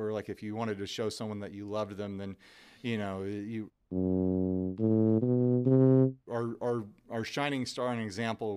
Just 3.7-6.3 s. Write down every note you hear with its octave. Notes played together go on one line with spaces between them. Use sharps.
F#2
A2
B2
C3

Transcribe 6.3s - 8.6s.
our our our shining star and example